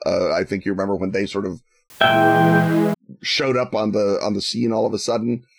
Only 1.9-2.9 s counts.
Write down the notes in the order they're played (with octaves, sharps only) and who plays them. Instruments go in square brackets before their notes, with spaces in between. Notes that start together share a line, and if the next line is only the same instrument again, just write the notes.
[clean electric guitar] A#2 E5 [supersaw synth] E3 G#3 [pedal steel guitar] G5